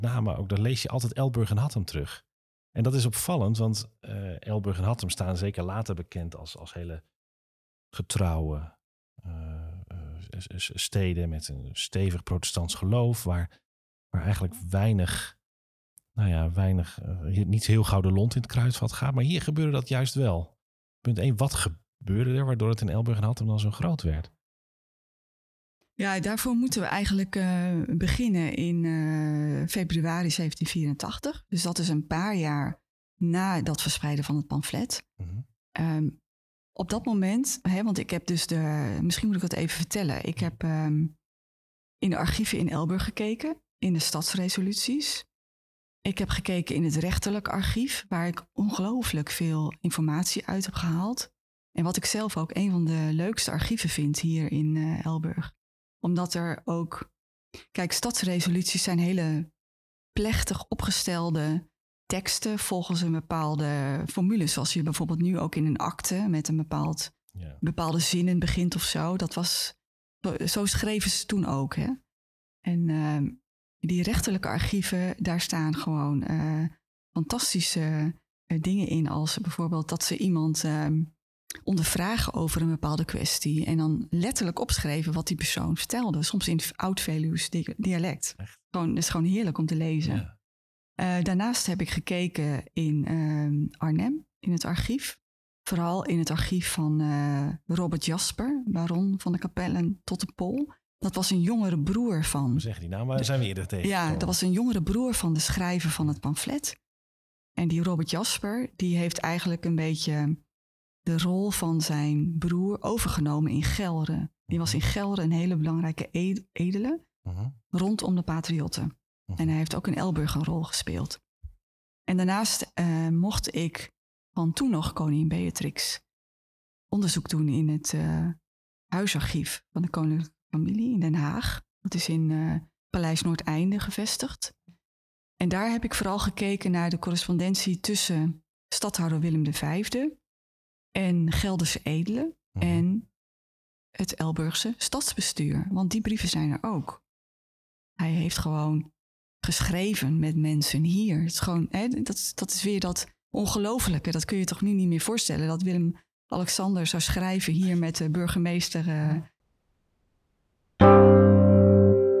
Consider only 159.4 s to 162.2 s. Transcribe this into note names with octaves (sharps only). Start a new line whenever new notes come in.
G2 G3 C4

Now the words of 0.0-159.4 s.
name ook, daar lees je altijd Elburg en Hattem terug. En dat is opvallend, want uh, Elburg en Hattem staan zeker later bekend als, als hele getrouwe, uh, steden met een stevig protestants geloof, waar, waar eigenlijk weinig, nou ja, weinig, uh, niet heel gouden lont in het kruidvat gaat. Maar hier gebeurde dat juist wel. Punt 1, wat gebeurde er waardoor het in Elburg en Hattem dan zo groot werd? Ja, daarvoor moeten we eigenlijk uh, beginnen in uh, februari 1784. Dus dat is een paar jaar na dat verspreiden van het pamflet. Mm -hmm op dat moment, hè, want ik heb dus de, misschien moet ik dat even vertellen. Ik heb um, in de archieven in Elburg gekeken, in de stadsresoluties. Ik heb gekeken in het rechterlijk archief, waar ik ongelooflijk veel informatie uit heb gehaald. En wat ik zelf ook een van de leukste archieven vind hier in uh, Elburg. Omdat er ook, kijk, stadsresoluties zijn hele plechtig opgestelde teksten volgens een bepaalde formule. Zoals je bijvoorbeeld nu ook in een akte met een bepaald, ja. bepaalde zinnen begint of zo. Dat was, zo schreven ze toen ook. Hè? En uh, die rechterlijke archieven, daar staan gewoon uh, fantastische uh, dingen in. Als bijvoorbeeld dat ze iemand ehm, ondervragen over een bepaalde kwestie. En dan letterlijk opschreven wat die persoon vertelde. Soms in oud-Veluws dialect. Echt? Gewoon, het is gewoon heerlijk om te lezen. Ja. Uh, daarnaast heb ik gekeken in uh, Arnhem, in het archief. Vooral in het archief van uh, Robert Jasper, baron van de Kapellen tot de Pol. Dat was een jongere broer van. Hoe zeg die naam? Waar zijn we eerder tegen? Ja, dat was een jongere broer van de schrijver van het pamflet. En die Robert Jasper, die heeft eigenlijk een beetje de rol van zijn broer overgenomen in Gelre. Die was in Gelre een hele belangrijke edele uh -huh. rondom de patriotten. En hij heeft ook in Elburg een rol gespeeld. En daarnaast uh, mocht ik van toen nog koningin Beatrix onderzoek doen in het uh, huisarchief van de koninklijke familie in Den Haag. Dat is in uh, Paleis Noordeinde gevestigd. En daar heb ik vooral gekeken naar de correspondentie tussen stadhouder Willem V en Gelderse edelen mhm. en het Elburgse stadsbestuur. Want die brieven zijn er ook. Hij heeft gewoon geschreven met mensen hier. Het is gewoon, hè, dat, dat is weer dat ongelofelijke. Dat kun je toch nu niet meer voorstellen. Dat Willem-Alexander zou schrijven hier met de burgemeester uh,